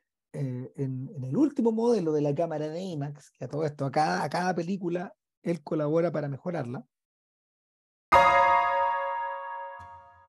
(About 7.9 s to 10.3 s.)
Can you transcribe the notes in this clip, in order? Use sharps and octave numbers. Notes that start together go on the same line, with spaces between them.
C#5 F5 A#5 B5 D#6 C7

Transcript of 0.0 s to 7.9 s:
en, en, el último modelo de la cámara de IMAX, que a todo esto, a cada, a cada película, él colabora para mejorarla.